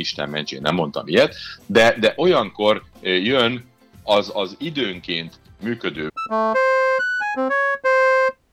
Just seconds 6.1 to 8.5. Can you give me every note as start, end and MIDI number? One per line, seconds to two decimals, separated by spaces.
6.17 6.26 88
6.30 6.53 57
6.54 6.98 72
6.99 7.21 90
7.21 7.34 80
7.36 7.48 60
7.50 7.74 73
7.84 8.28 72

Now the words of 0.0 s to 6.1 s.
Isten ments, én nem mondtam ilyet, de, de olyankor jön az, az időnként működő